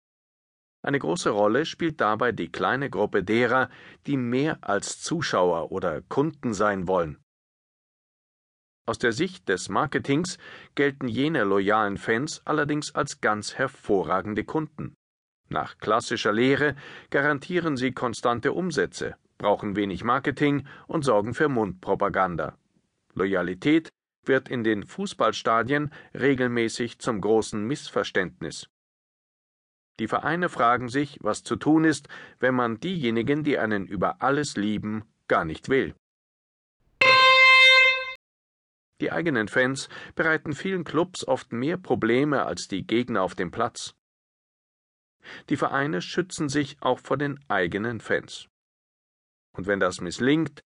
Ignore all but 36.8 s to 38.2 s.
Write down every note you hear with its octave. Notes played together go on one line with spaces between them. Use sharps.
C5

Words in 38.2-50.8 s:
Die eigenen Fans bereiten vielen Clubs oft mehr Probleme als die Gegner auf dem Platz. Die Vereine schützen sich auch vor den eigenen Fans. Und wenn das misslingt,